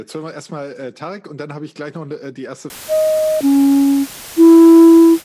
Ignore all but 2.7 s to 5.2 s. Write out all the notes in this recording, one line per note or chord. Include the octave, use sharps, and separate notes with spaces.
D#5
C#4
E4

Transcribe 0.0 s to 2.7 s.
Jetzt hören wir erstmal äh, Tarek und dann habe ich gleich noch äh, die erste